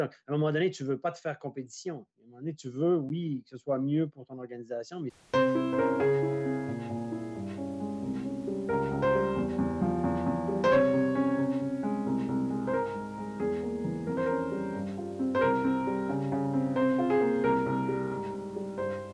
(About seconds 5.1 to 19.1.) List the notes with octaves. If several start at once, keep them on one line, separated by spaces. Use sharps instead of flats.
C3 C5
E4
C5
C#4 A#4
C#3 G#4
E4
C4
A#2
A#2
E4
G2
C#4
G#3
C2
C#4
G3
C#2 A#4
C#2
C5
G3
E2
E2
F3
E2
E2
G3
C5
C3 C#5
C3
C#4
C3
C3
G#3
C2
C2
G#3
C5
G#2 A#4
G#2
G#3
E2 G#4
A#3
E3
F2 A#4
C5
C#4 A#4
G3
G2
F4
C4
C5
C2 A#4
C4
G3
C#3
C#3
C4
C3 C5
F4
G#4
A#3
C2 A#4
C2
G3
G#2
G#2
G3
G2 C5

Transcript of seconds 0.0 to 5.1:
Donc, à un moment donné, tu ne veux pas te faire compétition. À un moment donné, tu veux, oui, que ce soit mieux pour ton organisation, mais